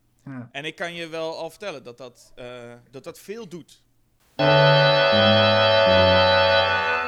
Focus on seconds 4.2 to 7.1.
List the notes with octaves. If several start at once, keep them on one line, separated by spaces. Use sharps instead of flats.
E2 D3 B4 C#5 E5 G5 A5
G#2
F#2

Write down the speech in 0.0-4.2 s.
Ja. En ik kan je wel al vertellen dat dat, dat, dat veel doet.